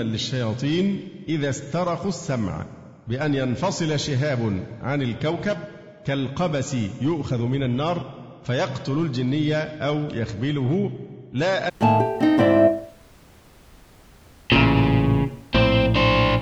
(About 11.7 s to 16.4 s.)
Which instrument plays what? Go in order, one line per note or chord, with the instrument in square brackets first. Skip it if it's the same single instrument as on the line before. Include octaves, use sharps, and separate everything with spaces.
[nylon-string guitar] A2 D#3 A#3 G#5 A5
G4
C4 D#4
D2 G#2 C4 E4 D5 E5
[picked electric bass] A1 A#2 [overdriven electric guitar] C#3
[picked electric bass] A#1 A2 [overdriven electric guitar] C4
[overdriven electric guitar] D4 C5